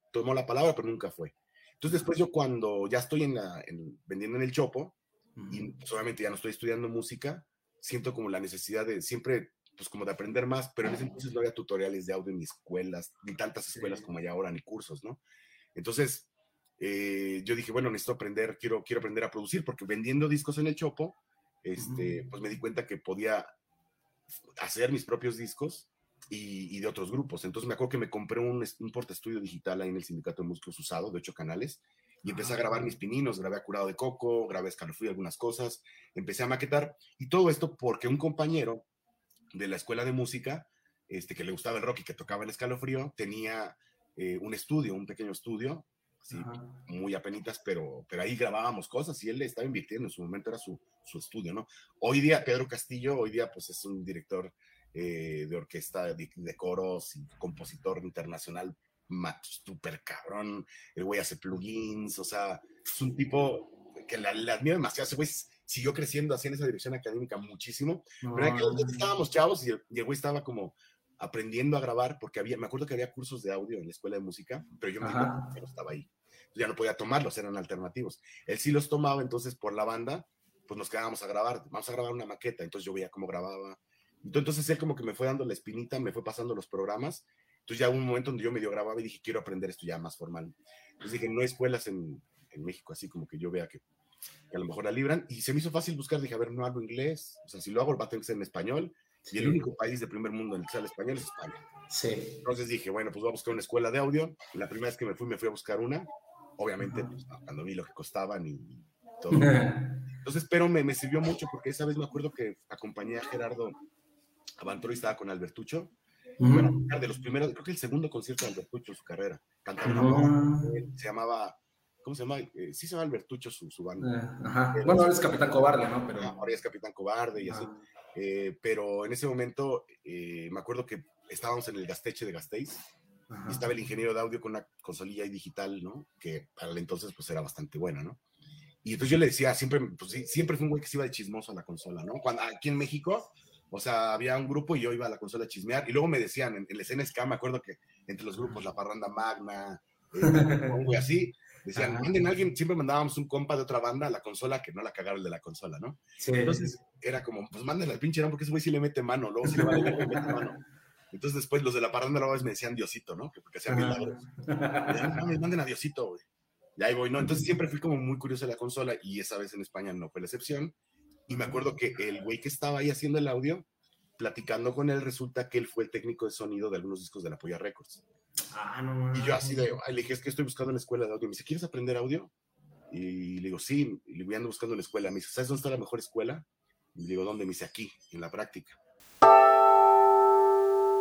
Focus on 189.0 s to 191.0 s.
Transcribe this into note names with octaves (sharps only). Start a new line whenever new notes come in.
G4 A4 E5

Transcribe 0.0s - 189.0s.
tomó la palabra, pero nunca fue. Entonces después yo cuando ya estoy en la, en- vendiendo en el Chopo, y pues, obviamente ya no estoy estudiando música, siento como la necesidad de siempre, pues como de aprender más, pero en ese entonces no había tutoriales de audio ni escuelas, ni tantas escuelas Sí. como hay ahora, ni cursos, ¿no? Entonces, eh, yo dije, bueno, necesito aprender, quiero, quiero aprender a producir, porque vendiendo discos en el Chopo, este, pues me di cuenta que podía hacer mis propios discos y, y de otros grupos. Entonces me acuerdo que me compré un, un portaestudio digital ahí en el Sindicato de Músicos usado, de ocho canales, y empecé a Ah. grabar mis pininos, grabé a Curado de Coco, grabé a Escalofrío, algunas cosas, empecé a maquetar, y todo esto porque un compañero de la escuela de música, este, que le gustaba el rock y que tocaba el Escalofrío, tenía eh, un estudio, un pequeño estudio, así, Ajá. muy apenitas, pero, pero ahí grabábamos cosas y él le estaba invirtiendo, en su momento era su, su estudio, ¿no? Hoy día, Pedro Castillo, hoy día pues es un director eh, de orquesta, de, de coros y compositor internacional súper cabrón, el güey hace plugins, o sea, es un tipo que le, admiro demasiado, ese güey siguió creciendo así en esa dirección académica muchísimo, pero en aquel entonces estábamos chavos y el, y el güey estaba como aprendiendo a grabar, porque había, me acuerdo que había cursos de audio en la escuela de música, pero yo no estaba ahí. Ya no podía tomarlos, eran alternativos. Él sí los tomaba, entonces por la banda, pues nos quedábamos a grabar, vamos a grabar una maqueta, entonces yo veía cómo grababa. Entonces él como que me fue dando la espinita, me fue pasando los programas, entonces ya hubo un momento donde yo medio grababa y dije, quiero aprender esto ya más formal. Entonces dije, no hay escuelas en, en México así como que yo vea que, que a lo mejor la libran, y se me hizo fácil buscar, dije, a ver, no hablo inglés, o sea, si lo hago va a tener que ser en español, y el único país de primer mundo en el que sale español es España. Sí. Entonces dije, bueno, pues voy a buscar una escuela de audio. La primera vez que me fui, me fui a buscar una. Obviamente, pues, cuando vi lo que costaban y todo. Entonces, pero me, me sirvió mucho porque esa vez me acuerdo que acompañé a Gerardo a Bantoro y estaba con Albertucho. Ujú. Bueno, de los primeros, creo que el segundo concierto de Albertucho en su carrera. Cantaba una Ah. moda, se llamaba, ¿cómo se llama? Eh, sí se llama Albertucho su, su banda. Eh. Bueno, ahora es Capitán Cobarde, ¿no? Pero. Ahora ya es Capitán Cobarde y así. Ah. Eh, pero en ese momento eh, me acuerdo que estábamos en el Gasteche de Gasteiz y estaba el ingeniero de audio con una consolilla digital, ¿no? Que para el entonces pues era bastante buena, ¿no? Y entonces yo le decía, siempre, pues siempre fue un güey que se iba de chismoso a la consola, ¿no? Cuando, aquí en México, o sea, había un grupo y yo iba a la consola a chismear y luego me decían, en, en la escena ska, me acuerdo que entre los grupos, la parranda magna, eh, un güey así. Decían, manden a alguien, siempre mandábamos un compa de otra banda a la consola que no la cagara el de la consola, ¿no? Sí. Entonces era como, pues mándale al pinche Irán porque ese güey sí le mete mano, luego sí le mano. Entonces después los de la parranda luego me decían Diosito, ¿no? Que porque hacían milagros. Me decían, "No manden a Diosito, güey. Y ahí voy, ¿no? Entonces siempre fui como muy curioso de la consola y esa vez en España no fue la excepción. Y me acuerdo que el güey que estaba ahí haciendo el audio, platicando con él, resulta que él fue el técnico de sonido de algunos discos de la Polla Records. Ah, no. Y yo así de, ay, le dije, es que estoy buscando una escuela de audio. Me dice, ¿quieres aprender audio? Y le digo, sí, y le voy ando buscando una escuela. Me dice, ¿sabes dónde está la mejor escuela? Y le digo, ¿dónde? Me dice, aquí, en la práctica.